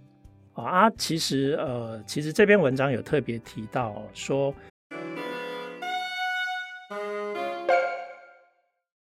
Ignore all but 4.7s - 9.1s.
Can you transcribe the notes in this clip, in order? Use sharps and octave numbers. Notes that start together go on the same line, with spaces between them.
D3 E3 F#3 D4
F3 G#3 B3 D4
F#5
G#3
C#3 F4
C5 F5 F6 C#7